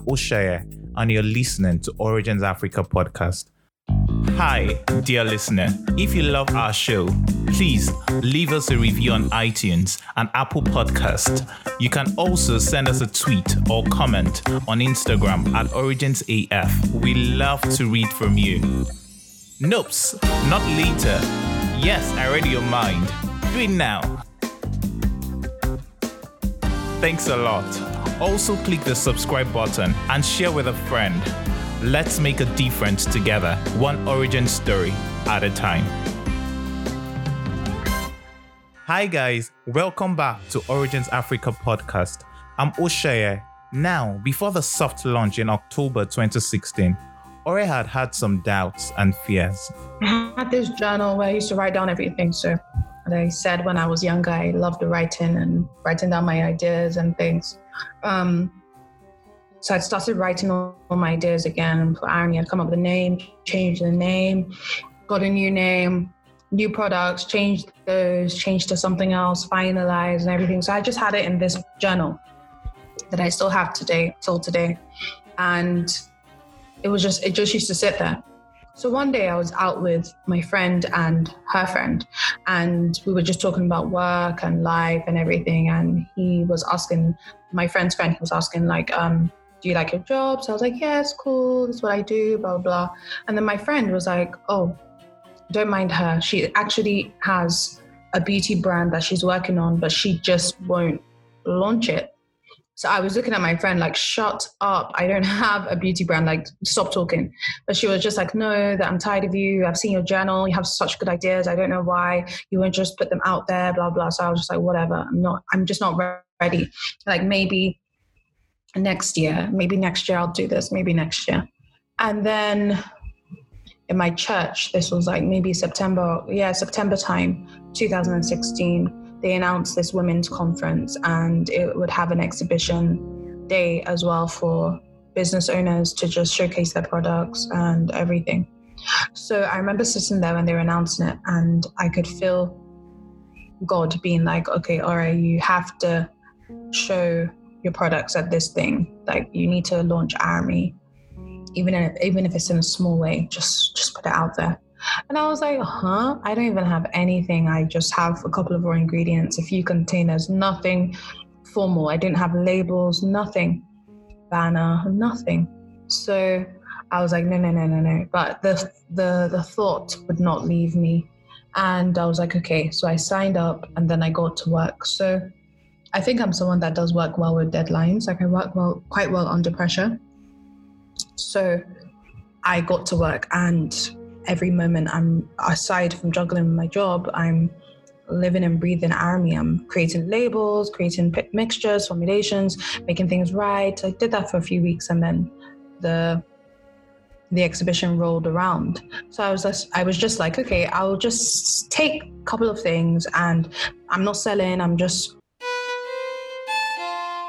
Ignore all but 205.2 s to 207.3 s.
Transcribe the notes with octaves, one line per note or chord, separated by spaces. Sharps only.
B4
C5
A5
F4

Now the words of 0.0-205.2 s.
Oshaye, and you're listening to Origins Africa podcast. Hi, dear listener. If you love our show, please leave us a review on iTunes and Apple Podcast. You can also send us a tweet or comment on Instagram at OriginsAF. We love to read from you. Nopes, not later. Yes, I read your mind. Do it now. Thanks a lot. Also, click the subscribe button and share with a friend. Let's make a difference together, one origin story at a time. Hi, guys. Welcome back to Origins Africa podcast. I'm Osheye. Now, before the soft launch in October 2016, Ore had had some doubts and fears. I had this journal where I used to write down everything. So, I said when I was younger, I loved writing and writing down my ideas and things. Um, so I'd started writing all, all my ideas again and for Arami. I'd come up with a name, change the name, got a new name, new products, changed those, changed to something else, finalized and everything. So I just had it in this journal that I still have today, till today. And it was just, it just used to sit there. So one day I was out with my friend and her friend, and we were just talking about work and life and everything. And he was asking my friend's friend, he was asking like, um, do you like your job? So I was like, yeah, it's cool. That's what I do, blah, blah, blah. And then my friend was like, oh, don't mind her. She actually has a beauty brand that she's working on, but she just won't launch it. So I was looking at my friend like, shut up. I don't have a beauty brand. Like, stop talking. But she was just like, no, that I'm tired of you. I've seen your journal. You have such good ideas. I don't know why you won't just put them out there, blah, blah. So I was just like, whatever. I'm not, I'm just not ready. Like, maybe next year, maybe next year I'll do this, maybe next year. And then in my church, this was like maybe September, yeah, September time, 2016, they announced this women's conference and it would have an exhibition day as well for business owners to just showcase their products and everything. So I remember sitting there when they were announcing it and I could feel God being like, okay, all right, you have to show your products at this thing. Like you need to launch Arami, even if even if it's in a small way. Just just put it out there. And I was like, huh? I don't even have anything. I just have a couple of raw ingredients, a few containers, nothing formal. I didn't have labels, nothing, banner, nothing. So I was like, no, no, no, no, no. But the the the thought would not leave me. And I was like, okay. So I signed up and then I got to work. So I think I'm someone that does work well with deadlines. Like I work well, quite well under pressure. So I got to work, and every moment I'm aside from juggling my job, I'm living and breathing Arami. I'm creating labels, creating mixtures, formulations, making things right. I did that for a few weeks, and then the the exhibition rolled around. So I was just, I was just like, okay, I'll just take a couple of things and I'm not selling. I'm just,